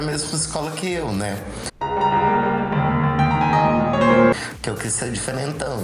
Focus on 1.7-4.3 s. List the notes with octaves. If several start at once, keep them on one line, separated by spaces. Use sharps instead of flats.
C#2 A#5
G3 A#5
C#2
A#3
G3
A#3
D#2
D#2
D#2
D#2 G5
D#3 A#5
G#5
D#2 D#5
A#2
A#2
A#2 C#5
C5
A#2 A#4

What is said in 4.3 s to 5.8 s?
Que eu quis ser diferentão.